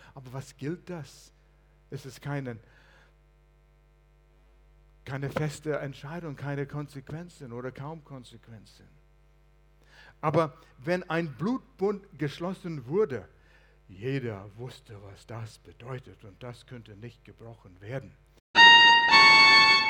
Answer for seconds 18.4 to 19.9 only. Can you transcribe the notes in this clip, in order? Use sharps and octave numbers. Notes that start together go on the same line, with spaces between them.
A#5
A5 C#6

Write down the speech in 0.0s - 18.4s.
Aber was gilt das? Es ist keine, keine feste Entscheidung, keine Konsequenzen oder kaum Konsequenzen. Aber wenn ein Blutbund geschlossen wurde, jeder wusste, was das bedeutet und das könnte nicht gebrochen werden.